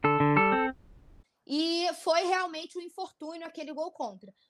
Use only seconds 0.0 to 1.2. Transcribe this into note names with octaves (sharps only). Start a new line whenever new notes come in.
D3 A4
D3
G3 A4
C4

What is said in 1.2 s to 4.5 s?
E foi realmente um infortúnio aquele gol contra.